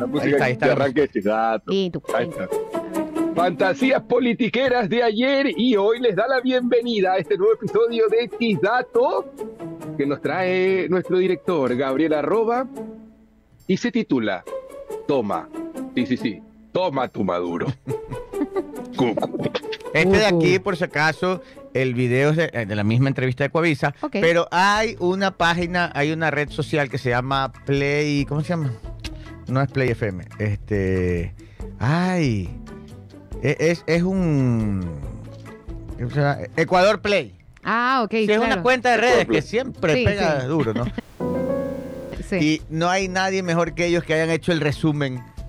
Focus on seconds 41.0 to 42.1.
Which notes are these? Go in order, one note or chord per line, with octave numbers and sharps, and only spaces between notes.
F2 D3 F#3 A3 B3 B4
C4 C5
C#4 C#5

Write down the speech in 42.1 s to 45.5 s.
Sí. Y no hay nadie mejor que ellos que hayan hecho el resumen